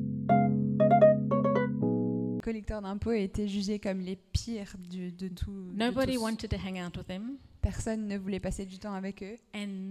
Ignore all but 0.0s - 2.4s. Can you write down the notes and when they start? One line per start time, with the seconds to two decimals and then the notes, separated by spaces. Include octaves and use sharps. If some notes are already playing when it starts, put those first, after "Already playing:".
Already playing: F#2 C#3 G#3 B3
0.28 F#2 C#3 G#3 B3 F5
0.80 F2 C#3 G#3 B3 D#5
0.91 F5
1.01 D#5
1.30 F2 C#3 G#3 B3 C#5
1.44 C#5
1.55 B4
1.81 A#2 F#3 B3 D#4 G#4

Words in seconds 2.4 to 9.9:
collecteurs d'impôts étaient jugés comme les pires du- de tout. de Nobody tous. wanted to hang out with them, Personne ne voulait passer du temps avec eux and